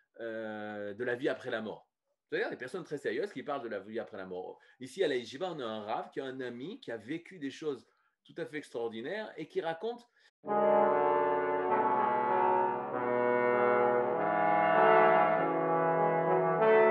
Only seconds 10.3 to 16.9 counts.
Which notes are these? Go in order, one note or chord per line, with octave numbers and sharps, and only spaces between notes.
F#2 D3 G#3
C#2 B2 F#3 A3
G#3
F#3
C#2 B2
G#3
G#2 E3
F#3 A3
F#2 C#3 E3
G#3
F#3
D2 F#3 A3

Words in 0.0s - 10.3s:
euh, de la vie après la mort. C'est-à-dire des personnes très sérieuses qui parlent de la vie après la mort. Ici, à la on a un rave qui a un ami qui a vécu des choses tout à fait extraordinaires et qui raconte